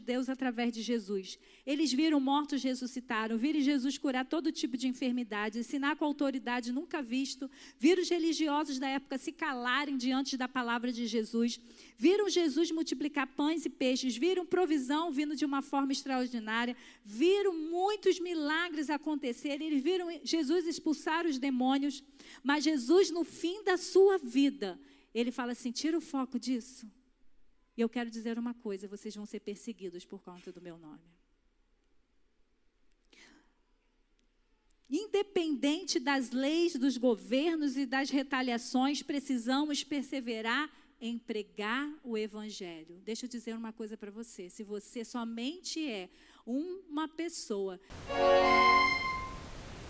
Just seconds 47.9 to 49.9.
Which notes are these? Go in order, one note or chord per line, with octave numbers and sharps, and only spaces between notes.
A#3 C#4 F#4 C#5
C6